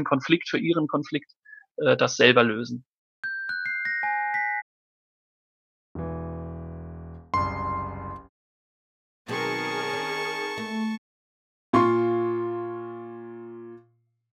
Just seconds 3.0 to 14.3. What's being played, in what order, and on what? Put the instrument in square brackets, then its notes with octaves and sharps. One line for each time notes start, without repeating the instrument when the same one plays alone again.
[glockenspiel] G6
F#6
C7
A#6
G#5
B6
[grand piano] E1 E3
[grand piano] F#1 C2 [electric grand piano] C6
[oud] B2 F#3 C4 [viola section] D#3 G#4 A#4 [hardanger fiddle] A5 C#6
[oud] C#4
A3
[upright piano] A#2 F4 C6 C#6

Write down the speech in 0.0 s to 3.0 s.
Konflikt, für ihren Konflikt, äh, das selber lösen.